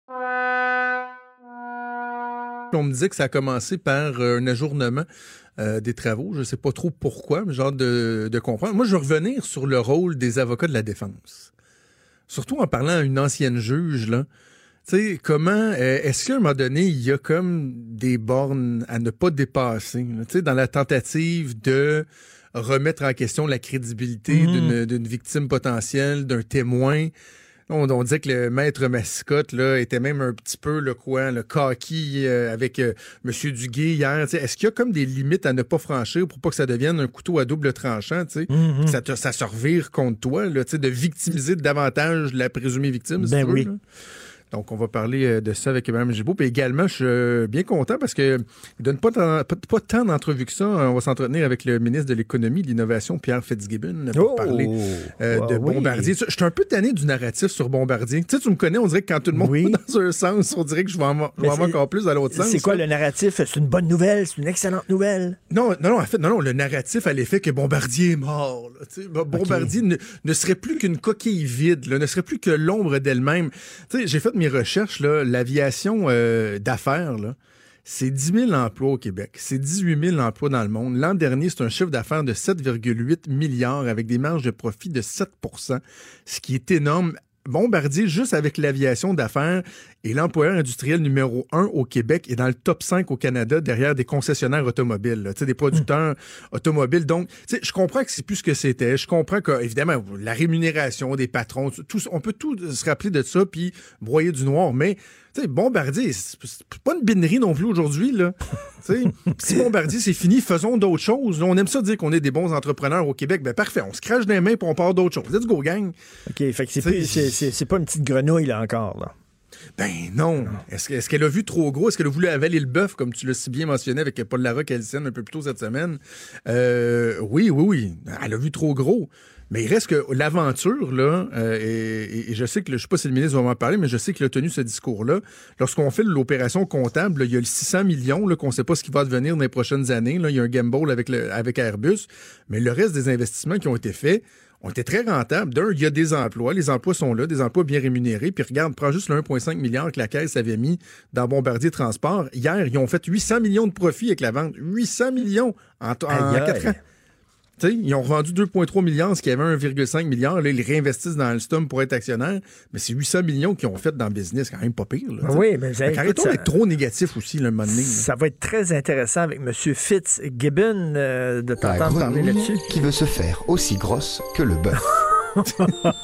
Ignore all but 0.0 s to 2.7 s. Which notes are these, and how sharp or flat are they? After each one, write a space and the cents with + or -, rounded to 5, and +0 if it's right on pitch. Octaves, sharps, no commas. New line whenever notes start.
B3 +30
B3 -40